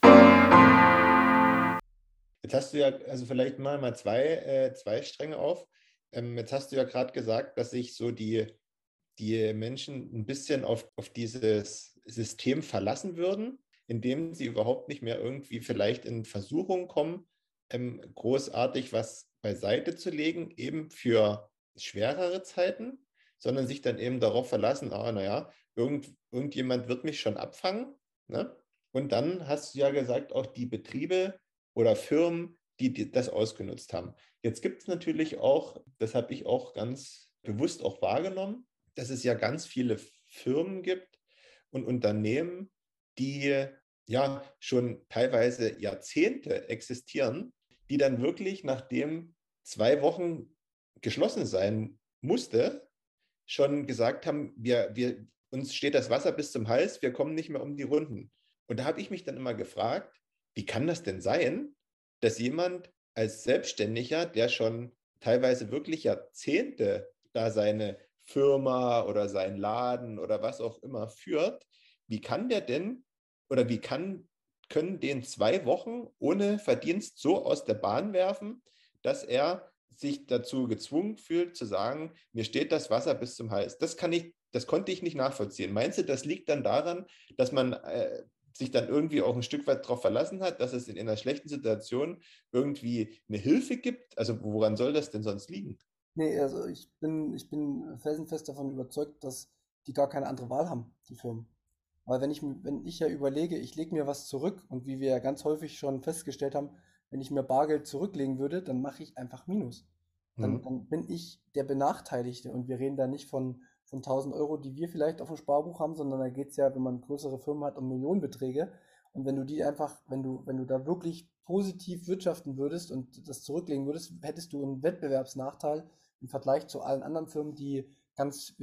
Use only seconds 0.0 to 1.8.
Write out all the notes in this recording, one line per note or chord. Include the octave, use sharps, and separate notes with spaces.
F#2 A#3 C4 D4
F2 A2 C6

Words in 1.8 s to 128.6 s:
Jetzt hast du ja, also vielleicht mal, mal zwei, äh, zwei Stränge auf. Ähm, jetzt hast du ja gerade gesagt, dass sich so die, die Menschen ein bisschen auf, auf dieses System verlassen würden, indem sie überhaupt nicht mehr irgendwie vielleicht in Versuchung kommen, ähm, großartig was beiseite zu legen, eben für schwerere Zeiten, sondern sich dann eben darauf verlassen, ah, naja, irgend, irgendjemand wird mich schon abfangen. Ne? Und dann hast du ja gesagt, auch die Betriebe oder Firmen, die, die das ausgenutzt haben. Jetzt gibt es natürlich auch, das habe ich auch ganz bewusst auch wahrgenommen, dass es ja ganz viele Firmen gibt und Unternehmen, die ja schon teilweise Jahrzehnte existieren, die dann wirklich, nachdem zwei Wochen geschlossen sein musste, schon gesagt haben, wir, wir, uns steht das Wasser bis zum Hals, wir kommen nicht mehr um die Runden. Und da habe ich mich dann immer gefragt, wie kann das denn sein, dass jemand als Selbstständiger, der schon teilweise wirklich Jahrzehnte da seine Firma oder seinen Laden oder was auch immer führt, wie kann der denn oder wie kann, können den zwei Wochen ohne Verdienst so aus der Bahn werfen, dass er sich dazu gezwungen fühlt zu sagen, mir steht das Wasser bis zum Hals. Das kann ich, das konnte ich nicht nachvollziehen. Meinst du, das liegt dann daran, dass man äh, sich dann irgendwie auch ein Stück weit darauf verlassen hat, dass es in einer schlechten Situation irgendwie eine Hilfe gibt? Also woran soll das denn sonst liegen? Nee, also ich bin, ich bin felsenfest davon überzeugt, dass die gar keine andere Wahl haben, die Firmen. Weil wenn ich, wenn ich ja überlege, ich lege mir was zurück und wie wir ja ganz häufig schon festgestellt haben, wenn ich mir Bargeld zurücklegen würde, dann mache ich einfach Minus. Dann, mhm. dann bin ich der Benachteiligte und wir reden da nicht von von 1000 Euro, die wir vielleicht auf dem Sparbuch haben, sondern da geht's ja, wenn man größere Firmen hat, um Millionenbeträge. Und wenn du die einfach, wenn du, wenn du da wirklich positiv wirtschaften würdest und das zurücklegen würdest, hättest du einen Wettbewerbsnachteil im Vergleich zu allen anderen Firmen, die ganz